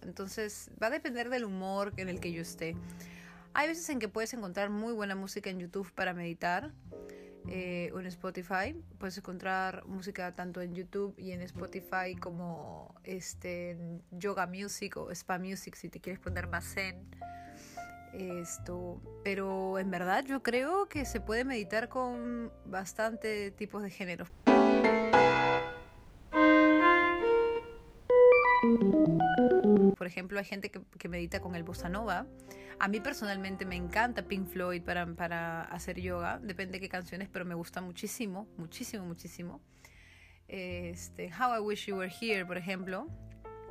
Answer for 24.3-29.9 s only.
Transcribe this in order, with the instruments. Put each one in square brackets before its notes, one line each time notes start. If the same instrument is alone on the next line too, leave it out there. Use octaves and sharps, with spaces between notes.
[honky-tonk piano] A3 B3 C#4 G4 B4
A3 A4 A#4 C7
C2 B4 G#5
[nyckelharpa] D#4 C5
F4
A#4
[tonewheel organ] B4
D6
B5
A#3
G3
D#4
E3
F#5
B3
F#4
G#3
G3